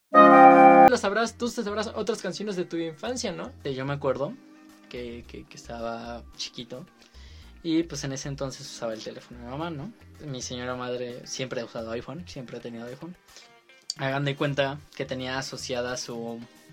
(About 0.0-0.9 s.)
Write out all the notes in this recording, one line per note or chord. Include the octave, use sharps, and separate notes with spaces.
F3 G#3 C#4 D#5
G5
G5
G5